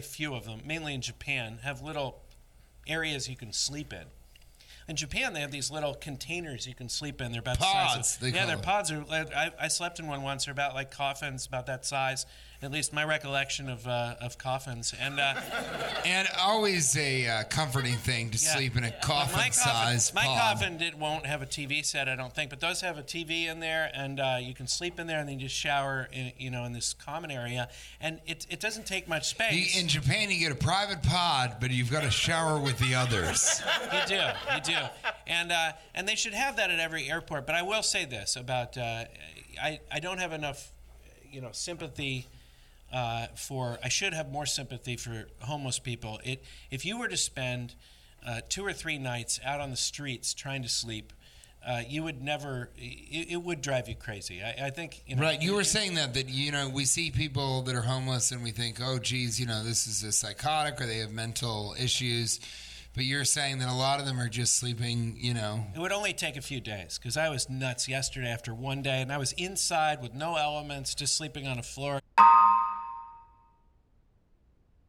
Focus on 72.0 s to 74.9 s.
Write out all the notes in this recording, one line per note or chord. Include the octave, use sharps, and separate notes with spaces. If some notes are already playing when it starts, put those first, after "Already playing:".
A#5 C6 D#6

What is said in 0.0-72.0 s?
few of them, mainly in Japan, have little areas you can sleep in. In Japan, they have these little containers you can sleep in. They're about the size of, they yeah, they're them. pods. Are, I, I slept in one once. They're about like coffins, about that size. At least my recollection of uh, of coffins. And uh, and always a uh, comforting thing to Yeah. sleep in a But my coffin-sized My coffin did, won't have a TV set, I don't think, but those have a TV in there, and uh, you can sleep in there, and then you just shower, in, you know, in this common area, and it, it doesn't take much space. You- in Japan, you get a private pod, but you've got to shower with the others. you do, you do, and uh, and they should have that at every airport. But I will say this about uh, I I don't have enough, you know, sympathy. Uh, for I should have more sympathy for homeless people. It if you were to spend uh, two or three nights out on the streets trying to sleep, uh, you would never. It, it would drive you crazy. I, I think. You know, Right, you were saying that that you know we see people that are homeless and we think, oh, geez, you know, this is a psychotic or they have mental issues, but you're saying that a lot of them are just sleeping, you know. It would only take a few days because I was nuts yesterday after one day, and I was inside with no elements, just sleeping on a floor.